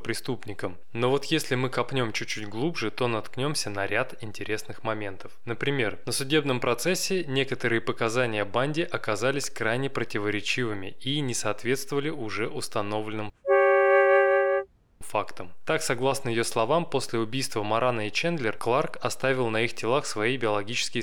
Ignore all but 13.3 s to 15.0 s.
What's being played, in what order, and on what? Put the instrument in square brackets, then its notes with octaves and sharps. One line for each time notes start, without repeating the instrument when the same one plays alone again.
[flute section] G4 C#5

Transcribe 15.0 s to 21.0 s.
фактам. Так, согласно ее словам, после убийства Марана и Чендлер, Кларк оставил на их телах свои биологические